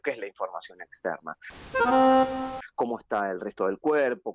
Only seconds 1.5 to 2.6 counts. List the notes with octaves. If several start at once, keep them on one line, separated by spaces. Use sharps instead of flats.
C5
A#4
B3
C4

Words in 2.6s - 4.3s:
¿Cómo está el resto del cuerpo?